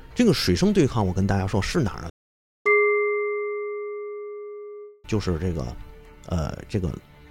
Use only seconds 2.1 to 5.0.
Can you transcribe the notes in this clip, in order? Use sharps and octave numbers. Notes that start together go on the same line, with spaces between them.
G#4 D6 C7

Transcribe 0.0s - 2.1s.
这个水生对抗，我跟大家说是哪儿呢？